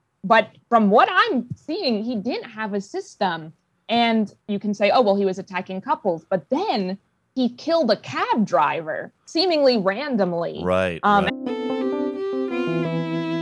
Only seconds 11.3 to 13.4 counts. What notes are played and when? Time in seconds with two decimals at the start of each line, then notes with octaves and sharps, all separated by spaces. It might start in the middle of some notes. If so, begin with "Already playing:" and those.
Already playing: C4 D4 E4
11.46 B3 A4
11.70 C4
11.81 G4
11.92 D4
12.15 G4
12.33 C4
12.50 B3 F4
12.67 E3
12.84 E3 E4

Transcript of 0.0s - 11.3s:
but from what i'm seeing he didn't have a system and you can say oh well he was attacking couples but then he killed a cab driver seemingly randomly right, um, right.